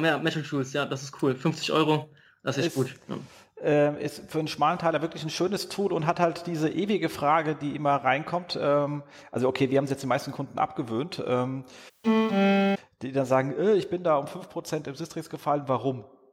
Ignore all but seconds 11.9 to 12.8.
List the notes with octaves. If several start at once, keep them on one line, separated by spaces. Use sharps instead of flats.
A3
G3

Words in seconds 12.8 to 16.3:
die dann sagen, äh, ich bin da um fünf Prozent im Sistrix gefallen, warum?